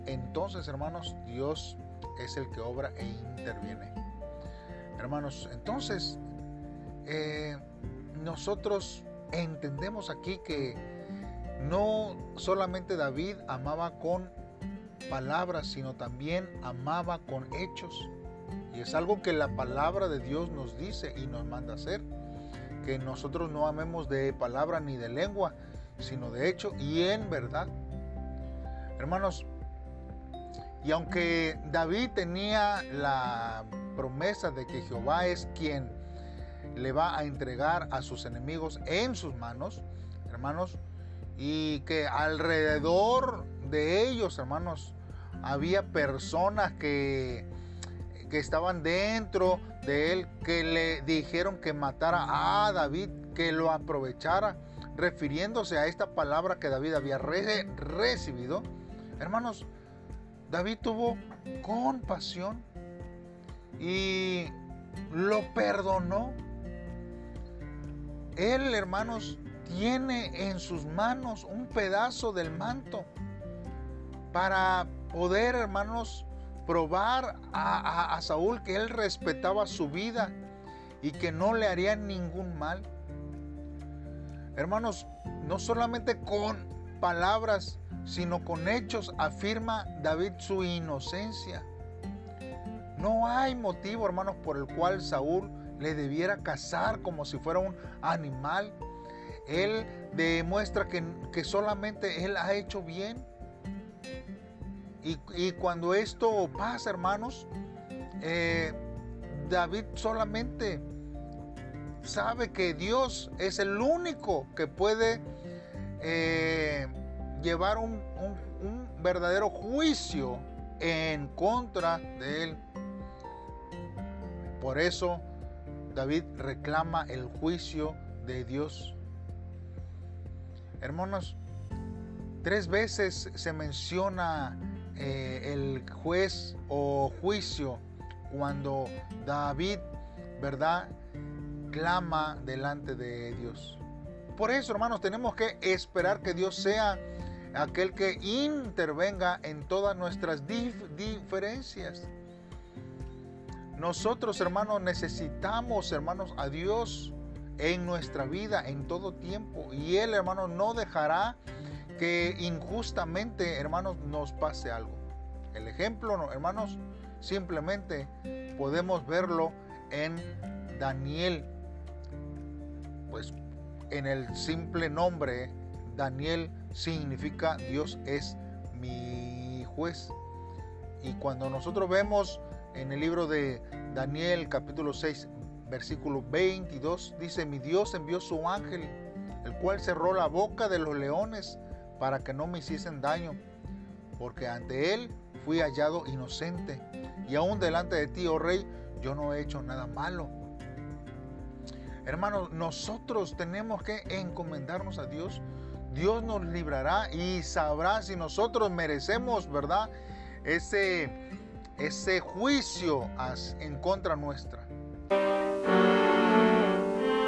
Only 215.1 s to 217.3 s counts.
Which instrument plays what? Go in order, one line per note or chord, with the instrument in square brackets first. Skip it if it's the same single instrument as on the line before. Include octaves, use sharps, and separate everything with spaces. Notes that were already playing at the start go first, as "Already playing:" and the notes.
Already playing: [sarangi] G3 [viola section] C4 D#4 G4
[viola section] F#3 A#3 D4 A4 [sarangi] G3
[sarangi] A3
G3
[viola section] A3 C4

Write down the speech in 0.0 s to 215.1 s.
entonces, hermanos, Dios es el que obra e interviene. Hermanos, entonces, eh, nosotros entendemos aquí que no solamente David amaba con palabras, sino también amaba con hechos. Es algo que la palabra de Dios nos dice y nos manda hacer. Que nosotros no amemos de palabra ni de lengua, sino de hecho y en verdad. Hermanos, y aunque David tenía la promesa de que Jehová es quien le va a entregar a sus enemigos en sus manos, hermanos, y que alrededor de ellos, hermanos, había personas que que estaban dentro de él, que le dijeron que matara a David, que lo aprovechara, refiriéndose a esta palabra que David había recibido. Hermanos, David tuvo compasión y lo perdonó. Él, hermanos, tiene en sus manos un pedazo del manto para poder, hermanos, probar a, Saúl que él respetaba su vida y que no le haría ningún mal. Hermanos, no solamente con palabras, sino con hechos afirma David su inocencia. No hay motivo, hermanos, por el cual Saúl le debiera cazar como si fuera un animal. Él demuestra que, solamente él ha hecho bien. Y, cuando esto pasa, hermanos, eh, David solamente sabe que Dios es el único que puede eh, llevar un, verdadero juicio en contra de él. Por eso David reclama el juicio de Dios. Hermanos, tres veces se menciona eh, el juez o juicio cuando David, ¿verdad? Clama delante de Dios. Por eso, hermanos, tenemos que esperar que Dios sea aquel que intervenga en todas nuestras diferencias. Nosotros, hermanos, necesitamos, hermanos, a Dios en nuestra vida en todo tiempo. Y Él, hermanos, no dejará que injustamente, hermanos, nos pase algo. El ejemplo, hermanos, simplemente podemos verlo en Daniel. Pues en el simple nombre, Daniel significa Dios es mi juez. Y cuando nosotros vemos en el libro de Daniel capítulo 6 versículo 22 dice, mi Dios envió su ángel, el cual cerró la boca de los leones para que no me hiciesen daño, porque ante él fui hallado inocente, y aún delante de ti, oh rey, yo no he hecho nada malo. Hermanos, nosotros tenemos que encomendarnos a Dios. Dios nos librará y sabrá si nosotros merecemos, ¿verdad? Ese, ese juicio en contra nuestra.